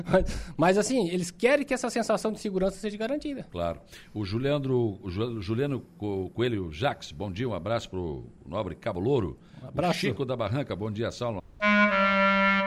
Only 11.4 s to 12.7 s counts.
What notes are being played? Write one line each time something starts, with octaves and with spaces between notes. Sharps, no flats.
G#3
G3